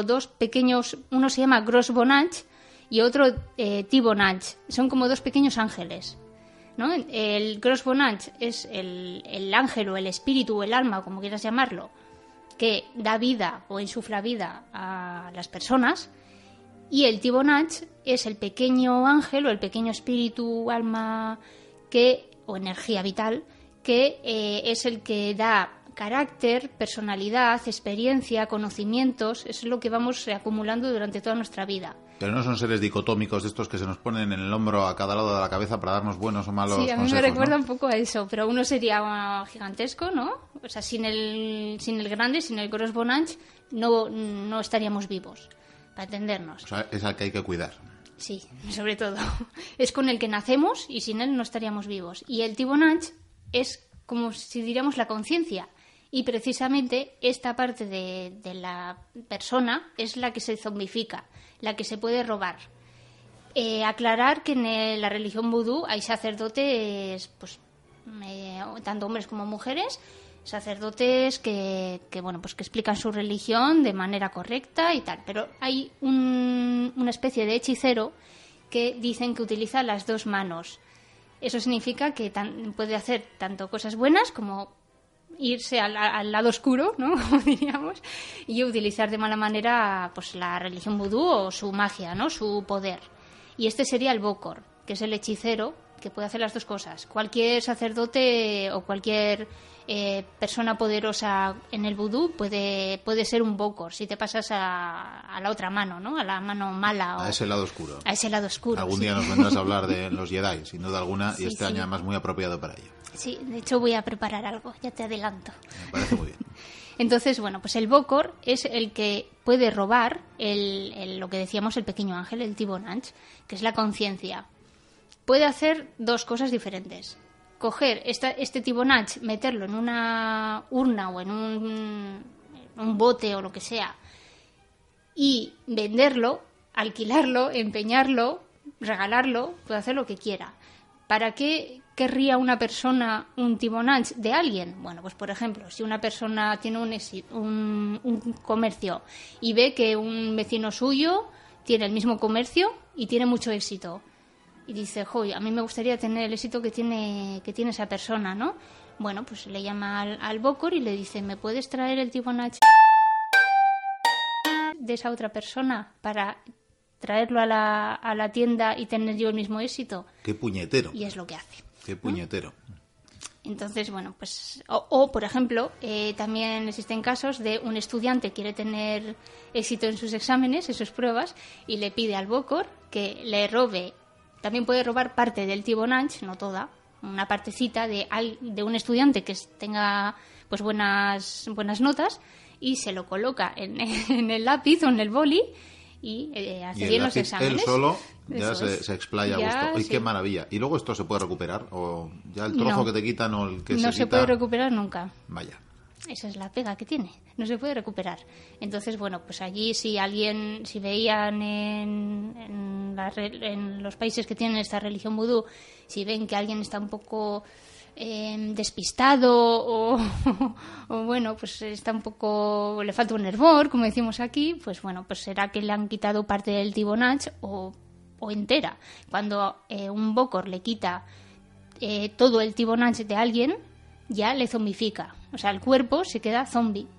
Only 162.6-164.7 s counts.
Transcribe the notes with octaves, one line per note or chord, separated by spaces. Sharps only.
A5
G5
A#5
D#4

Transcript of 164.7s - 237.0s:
de esa otra persona para traerlo a la, a la tienda y tener yo el mismo éxito? Qué puñetero. Y es lo que hace. Qué puñetero. Entonces, bueno, pues, o, por ejemplo, eh, también existen casos de un estudiante quiere tener éxito en sus exámenes, en sus pruebas, y le pide al Bocor que le robe, también puede robar parte del Tibonanch, no toda, una partecita de, de un estudiante que tenga pues buenas, buenas notas y se lo coloca en, en el lápiz o en el boli y eh, los exámenes. Él solo ya se, explaya a gusto. ¡Ay, qué maravilla! ¿Y luego esto se puede recuperar? ¿O ya el trozo que te quitan o el que no se, se puede recuperar nunca. Vaya. Esa es la pega que tiene. No se puede recuperar. Entonces, bueno, pues allí si alguien, si veían en, en, en los países que tienen esta religión vudú, si ven que alguien está un poco Em, despistado o, bueno, pues está un poco, le falta un hervor, como decimos aquí, pues bueno, pues será que le han quitado parte del Tibonach o, o entera. Cuando eh, un Bokor le quita eh, todo el Tibonach de alguien, ya le zombifica. O sea, el cuerpo se queda zombie.